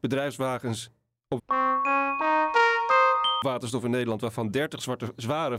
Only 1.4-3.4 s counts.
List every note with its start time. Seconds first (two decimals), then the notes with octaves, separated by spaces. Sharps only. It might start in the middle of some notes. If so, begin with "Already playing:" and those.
1.51 C4 C#6
1.85 C#4 D#7
2.20 D#4 A#5
2.55 A#4 A#5
2.90 C5 D#6
3.24 G7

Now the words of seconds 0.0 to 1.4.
bedrijfswagens op